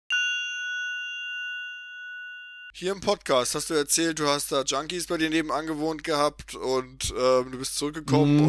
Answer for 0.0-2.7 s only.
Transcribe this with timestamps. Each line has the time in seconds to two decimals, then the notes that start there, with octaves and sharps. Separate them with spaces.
0.10 F#6 F7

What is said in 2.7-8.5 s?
Hier im Podcast hast du erzählt, du hast da Junkies bei dir nebenan gewohnt gehabt und ähm, du bist zurückgekommen Mhm.